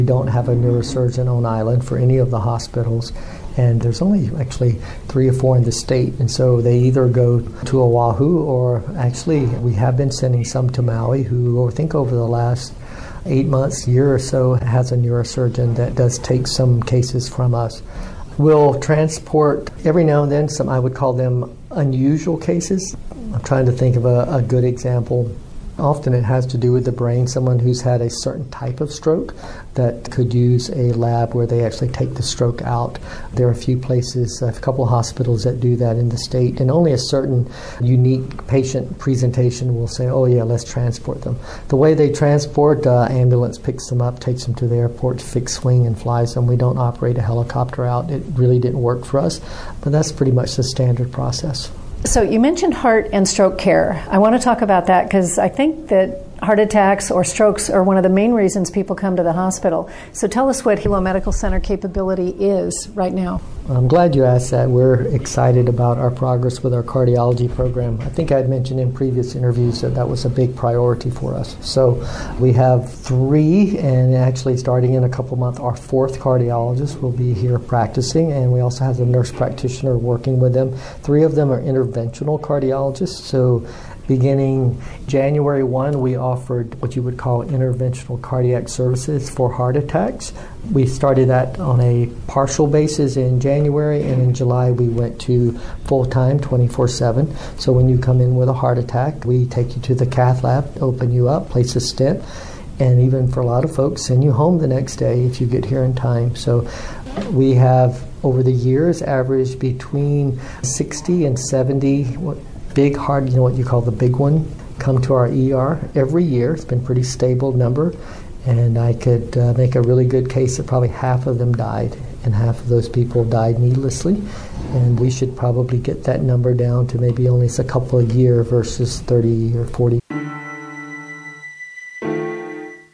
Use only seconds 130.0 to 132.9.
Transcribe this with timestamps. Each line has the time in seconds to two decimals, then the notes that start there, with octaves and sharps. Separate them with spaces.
130.10 D3 D#3 B6
132.02 D#3 F3 A3